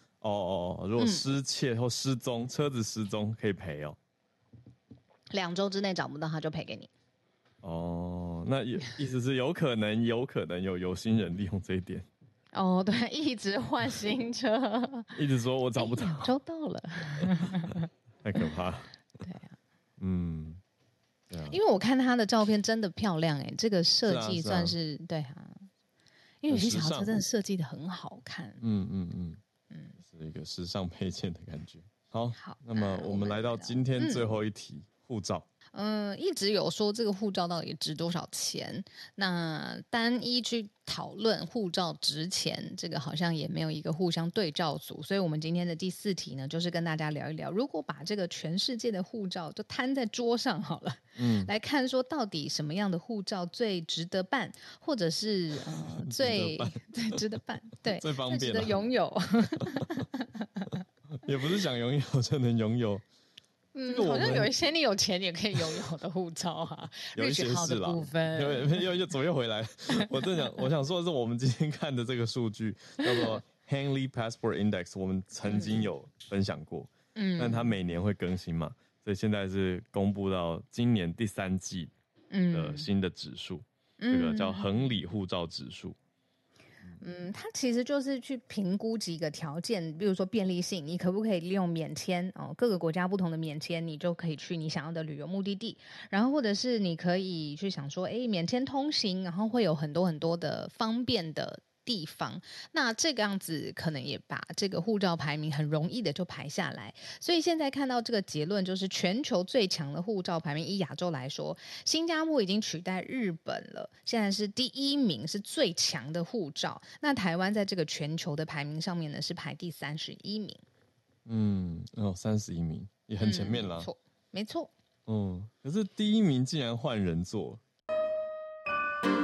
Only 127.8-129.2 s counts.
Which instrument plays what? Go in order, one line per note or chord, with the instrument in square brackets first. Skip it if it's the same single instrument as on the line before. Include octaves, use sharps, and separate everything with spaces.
[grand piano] D#5
[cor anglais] D5 [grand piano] F#6 D#7
[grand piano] G3 [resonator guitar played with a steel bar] A#3 D4 C5